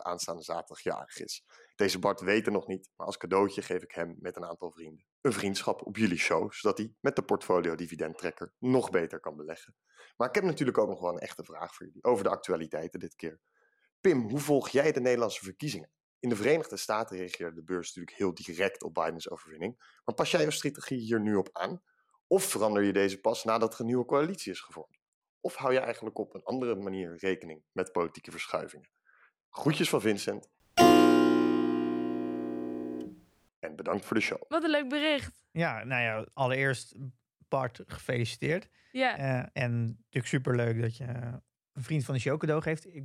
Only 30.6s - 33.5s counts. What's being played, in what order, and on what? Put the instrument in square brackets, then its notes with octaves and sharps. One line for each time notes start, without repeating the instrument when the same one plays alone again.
[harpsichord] B1 F4 F5